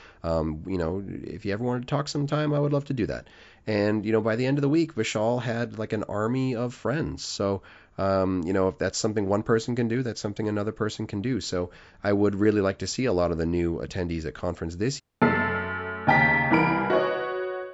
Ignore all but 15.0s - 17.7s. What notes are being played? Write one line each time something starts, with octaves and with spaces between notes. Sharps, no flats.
F#2 A3 A5 E6 A6 C7
D#2 C#3 G5 A5 A#5 B6
C2 E3 A#4 B5 D7
F#4 B4 C#5 D#5